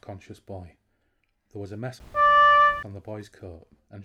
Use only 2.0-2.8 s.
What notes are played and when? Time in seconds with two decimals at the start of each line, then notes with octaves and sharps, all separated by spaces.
2.17 D5